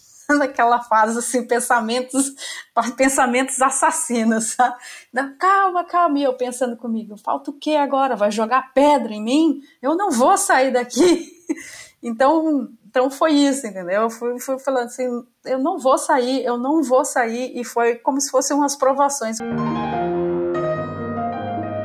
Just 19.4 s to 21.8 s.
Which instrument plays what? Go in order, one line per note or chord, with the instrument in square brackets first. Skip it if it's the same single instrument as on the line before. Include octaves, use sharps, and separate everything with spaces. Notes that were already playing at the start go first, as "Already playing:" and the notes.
Already playing: [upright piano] A#3 G5
D#2
C6
A#5
D#4 G#5
G5
F3 F5
F2
F2
D#3 D#5
G1
A#3
C4 F5
G#2 G5
F5
D#4
D#5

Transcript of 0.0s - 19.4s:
naquela fase, assim, pensamentos, pensamentos assassinos, sabe? Não, calma, calma, e eu pensando comigo, falta o que agora? Vai jogar pedra em mim? Eu não vou sair daqui. Então, então foi isso, entendeu? Eu fui, fui falando assim, eu não vou sair, eu não vou sair, e foi como se fossem umas provações.